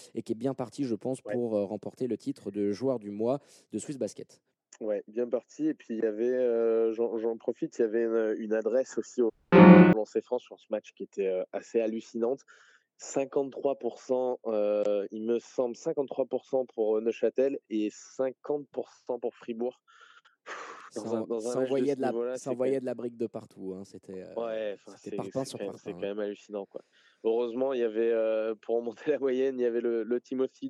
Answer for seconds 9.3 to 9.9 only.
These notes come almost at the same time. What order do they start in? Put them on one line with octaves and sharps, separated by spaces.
F3 F#3 G#2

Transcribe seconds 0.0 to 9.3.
et qui est bien parti, je pense, pour euh, remporter le titre de joueur du mois de Swiss Basket. Ouais, bien parti. Et puis il y avait, euh, j'en profite, il y avait une, adresse aussi au